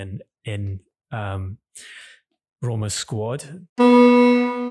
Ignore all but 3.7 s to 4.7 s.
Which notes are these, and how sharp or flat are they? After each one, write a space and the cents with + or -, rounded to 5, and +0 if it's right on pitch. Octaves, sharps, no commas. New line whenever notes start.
B3 -20